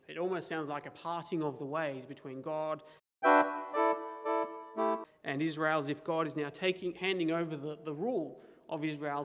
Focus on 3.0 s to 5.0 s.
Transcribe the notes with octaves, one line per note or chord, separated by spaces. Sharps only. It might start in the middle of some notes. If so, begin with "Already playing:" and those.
D4 F#4 B4 E5 G5
E4 A4 D5
E4 A4 D5
A3 E4 G4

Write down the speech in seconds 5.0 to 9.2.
and Israel, as if God is now taking, handing over the, the rule of Israel